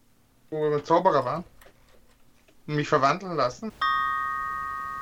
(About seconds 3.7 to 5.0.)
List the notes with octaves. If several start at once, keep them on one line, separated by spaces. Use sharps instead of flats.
C#6 D#6 G6 A#6